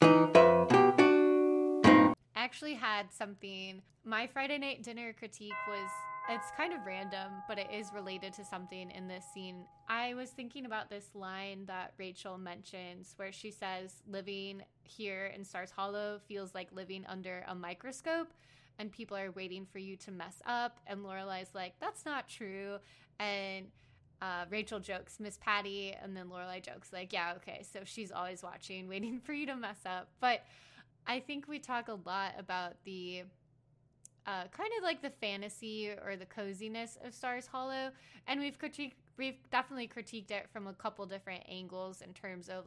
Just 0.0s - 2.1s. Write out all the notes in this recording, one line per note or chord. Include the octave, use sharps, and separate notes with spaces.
E3 D#4
F2 B4 E5
B2 G4
D4 F#4
G2 A#2 C4 D#4